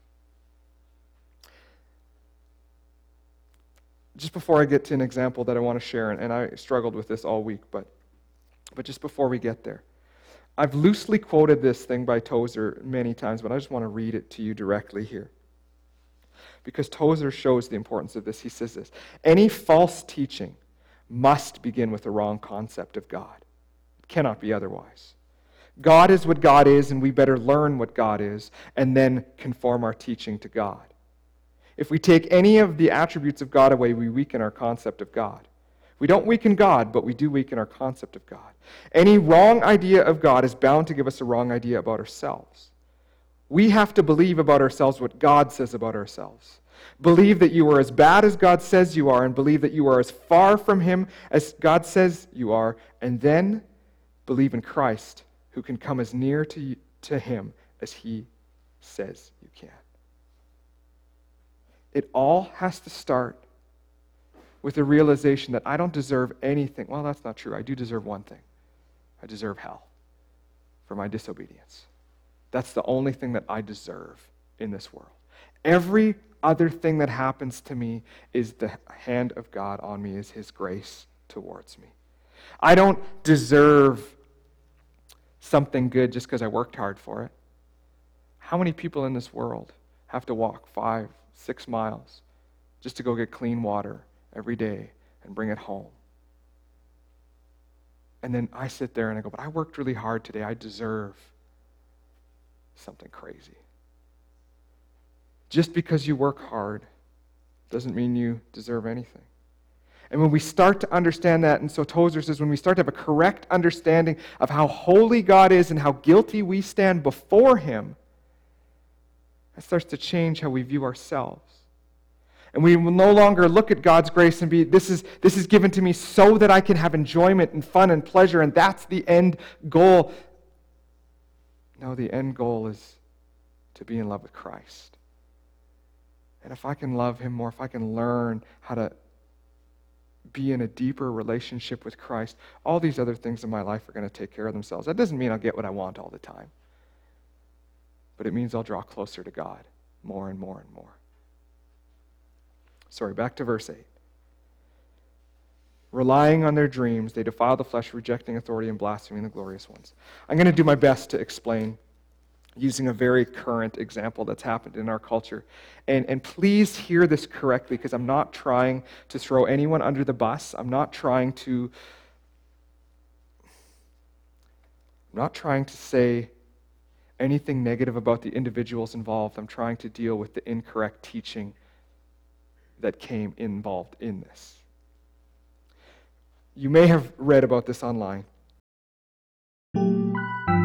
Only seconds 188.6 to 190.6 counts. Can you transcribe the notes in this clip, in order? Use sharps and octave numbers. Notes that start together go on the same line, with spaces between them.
A#2 F#3 A3 G4
B5 F#6
G2 F3 G5 E6 B6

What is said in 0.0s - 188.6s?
Just before I get to an example that I want to share, and I struggled with this all week, but, but just before we get there, I've loosely quoted this thing by Tozer many times, but I just want to read it to you directly here. Because Tozer shows the importance of this. He says this Any false teaching must begin with the wrong concept of God cannot be otherwise. God is what God is, and we better learn what God is and then conform our teaching to God. If we take any of the attributes of God away, we weaken our concept of God. We don't weaken God, but we do weaken our concept of God. Any wrong idea of God is bound to give us a wrong idea about ourselves. We have to believe about ourselves what God says about ourselves. Believe that you are as bad as God says you are, and believe that you are as far from Him as God says you are, and then Believe in Christ, who can come as near to, to him as he says you can. It all has to start with the realization that I don't deserve anything. Well, that's not true. I do deserve one thing I deserve hell for my disobedience. That's the only thing that I deserve in this world. Every other thing that happens to me is the hand of God on me, is His grace towards me. I don't deserve something good just because I worked hard for it. How many people in this world have to walk five, six miles just to go get clean water every day and bring it home? And then I sit there and I go, but I worked really hard today. I deserve something crazy. Just because you work hard doesn't mean you deserve anything. And when we start to understand that, and so Tozer says, when we start to have a correct understanding of how holy God is and how guilty we stand before Him, that starts to change how we view ourselves. And we will no longer look at God's grace and be, this is, this is given to me so that I can have enjoyment and fun and pleasure, and that's the end goal. No, the end goal is to be in love with Christ. And if I can love Him more, if I can learn how to be in a deeper relationship with Christ, all these other things in my life are going to take care of themselves. That doesn't mean I'll get what I want all the time, but it means I'll draw closer to God more and more and more. Sorry, back to verse 8. Relying on their dreams, they defile the flesh, rejecting authority and blaspheming the glorious ones. I'm going to do my best to explain using a very current example that's happened in our culture. And, and please hear this correctly because I'm not trying to throw anyone under the bus. I'm not trying to I'm not trying to say anything negative about the individuals involved. I'm trying to deal with the incorrect teaching that came involved in this. You may have read about this online.